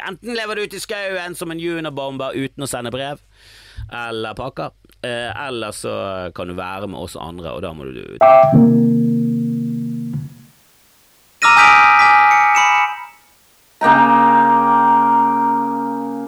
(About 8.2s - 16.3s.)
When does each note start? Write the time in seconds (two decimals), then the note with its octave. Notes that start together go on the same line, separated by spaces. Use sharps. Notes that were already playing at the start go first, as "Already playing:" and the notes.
8.21 E5 G5 D6
8.53 C3 D#3 A#3
11.42 A#5 D6 E6 F6 A#6 D#7
11.57 G#5 D#6 G6 B6 D7 F7
11.99 G#5 D6 B6
12.31 C#7
12.55 B5 C#7 E7
13.81 C#3 A#3 G5 A#5